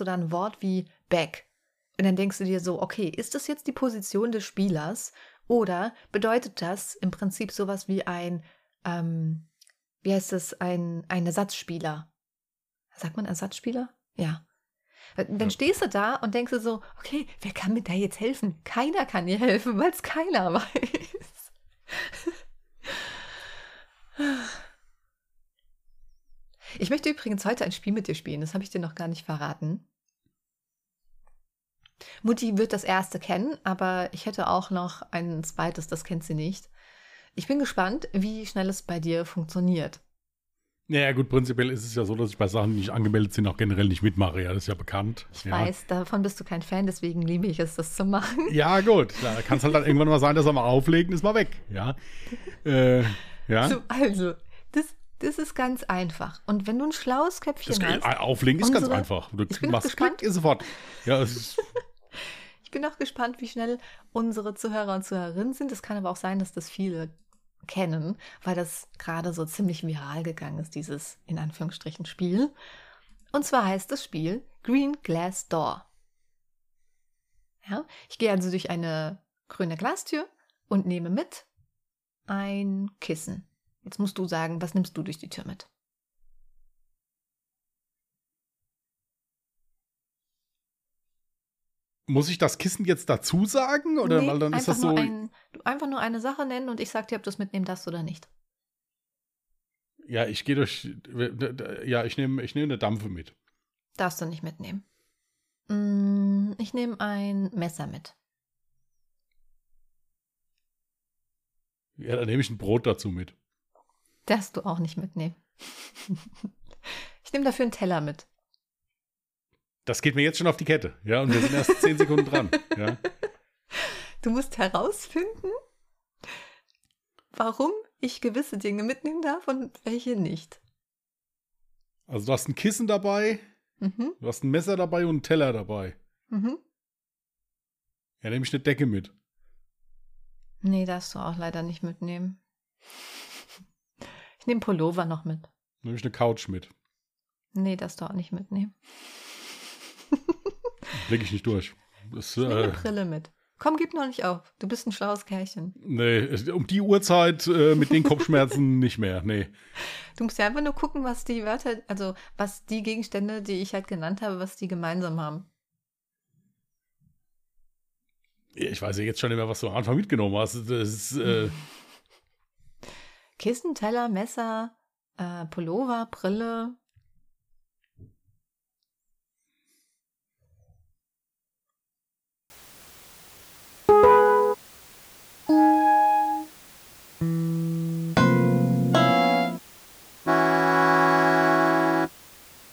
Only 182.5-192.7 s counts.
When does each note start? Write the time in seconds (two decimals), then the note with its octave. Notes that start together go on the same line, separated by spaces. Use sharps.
183.89 G#4
184.03 B4
185.49 D#4 G#5
187.21 E3
188.17 C3 F3 F#3 A3 A#3 C4 B4 C5
188.95 B3 C#4 E4 F5
190.27 E3 C#4 E4 F#4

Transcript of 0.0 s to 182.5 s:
da ein Wort wie back. Und dann denkst du dir so, okay, ist das jetzt die Position des Spielers? Oder bedeutet das im Prinzip sowas wie ein, ähm, wie heißt das, ein, ein Ersatzspieler? Sagt man Ersatzspieler? Ja. Dann ja. stehst du da und denkst du so, okay, wer kann mir da jetzt helfen? Keiner kann dir helfen, weil es keiner weiß. Ich möchte übrigens heute ein Spiel mit dir spielen, das habe ich dir noch gar nicht verraten. Mutti wird das erste kennen, aber ich hätte auch noch ein zweites, das kennt sie nicht. Ich bin gespannt, wie schnell es bei dir funktioniert. Naja, gut, prinzipiell ist es ja so, dass ich bei Sachen, die nicht angemeldet sind, auch generell nicht mitmache. Ja, das ist ja bekannt. Ich ja. weiß, davon bist du kein Fan, deswegen liebe ich es, das zu machen. Ja, gut. Da kann es halt dann irgendwann mal sein, dass er mal auflegen, ist mal weg. Ja. äh, ja. So, also, das, das ist ganz einfach. Und wenn du ein schlaues Köpfchen das, hast. Auflegen ist ganz einfach. Du ich bin machst gespannt. Klick, ist sofort. Ja, es ist ich bin auch gespannt, wie schnell unsere Zuhörer und Zuhörerinnen sind. Es kann aber auch sein, dass das viele kennen, weil das gerade so ziemlich viral gegangen ist, dieses in Anführungsstrichen Spiel. Und zwar heißt das Spiel Green Glass Door. Ja, ich gehe also durch eine grüne Glastür und nehme mit ein Kissen. Jetzt musst du sagen, was nimmst du durch die Tür mit? Muss ich das Kissen jetzt dazu sagen? Oder nee, weil dann ist das so. Ein, einfach nur eine Sache nennen und ich sag dir, ob du es mitnehmen darfst oder nicht. Ja, ich gehe durch. Ja, ich nehme ich nehm eine Dampfe mit. Darfst du nicht mitnehmen. Mm, Ich nehme ein Messer mit. Ja, dann nehme ich ein Brot dazu mit. Darfst du auch nicht mitnehmen. Ich nehme dafür einen Teller mit. Das geht mir jetzt schon auf die Kette. Ja, und wir sind erst zehn Sekunden dran. Ja. Du musst herausfinden, warum ich gewisse Dinge mitnehmen darf und welche nicht. Also du hast ein Kissen dabei, Mhm, du hast ein Messer dabei und einen Teller dabei. mhm. Ja, nehme ich eine Decke mit. Nee, darfst du auch leider nicht mitnehmen. Ich nehme Pullover noch mit. Nehme ich eine Couch mit. Nee, darfst du auch nicht mitnehmen. Blick ich nicht durch. Das, Ich nehme eine äh, Brille mit. Komm, gib noch nicht auf. Du bist ein schlaues Kerlchen. nee, um die Uhrzeit äh, mit den Kopfschmerzen nicht mehr. Nee. Du musst ja einfach nur gucken, was die Wörter, also was die Gegenstände, die ich halt genannt habe, was die gemeinsam haben. Ich weiß ja jetzt schon nicht mehr, was du am Anfang mitgenommen hast. Das ist, äh, Kissen, Teller, Messer, äh, Pullover, Brille.